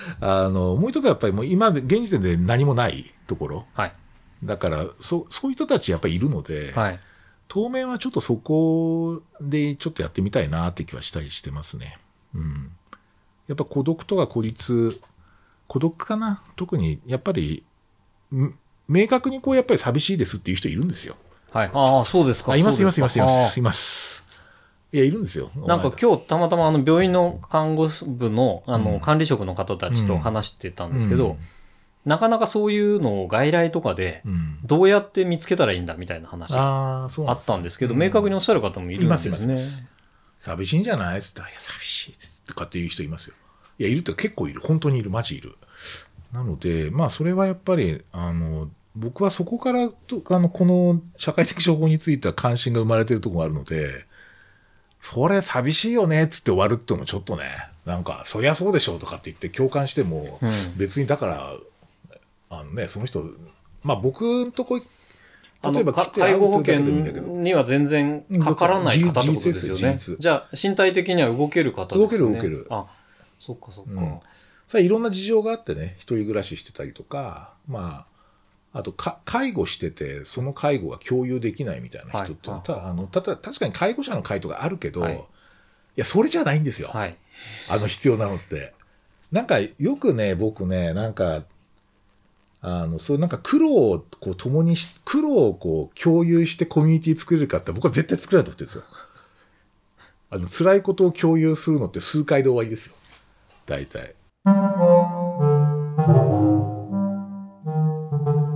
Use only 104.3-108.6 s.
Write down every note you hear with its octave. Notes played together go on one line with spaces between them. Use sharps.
G3
G3
F3
D3
D#3
A#2
C3
G#2
G3
D#3
D3
D3